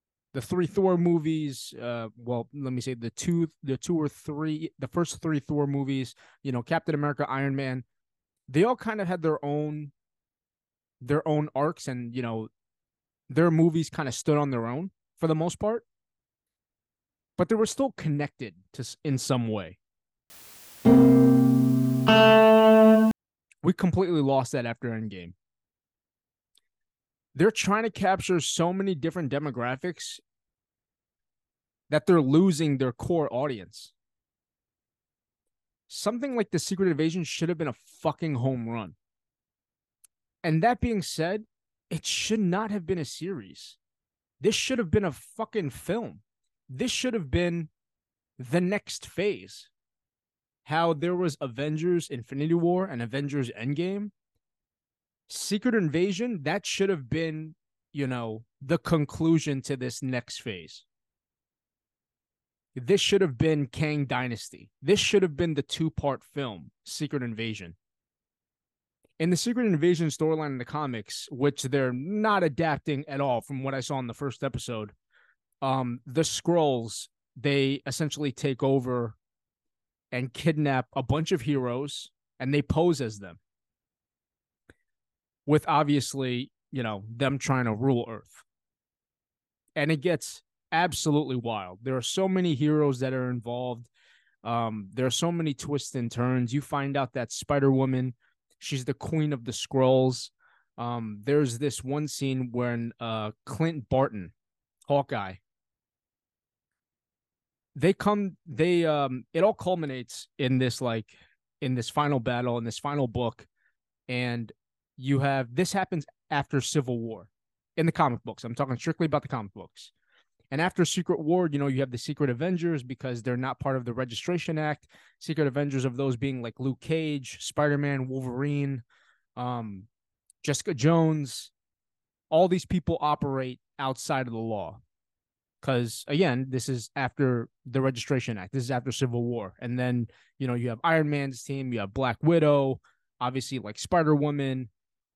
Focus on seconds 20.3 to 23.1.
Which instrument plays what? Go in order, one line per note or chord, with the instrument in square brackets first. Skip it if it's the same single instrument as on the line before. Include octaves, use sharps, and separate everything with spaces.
[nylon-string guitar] C3 A#3
[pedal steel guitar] A3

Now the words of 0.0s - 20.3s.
the three Thor movies, uh, well, let me say the two, the two or three, the first three Thor movies, you know, Captain America, Iron Man, they all kind of had their own, their own arcs, and you know, their movies kind of stood on their own for the most part, but they were still connected to in some way.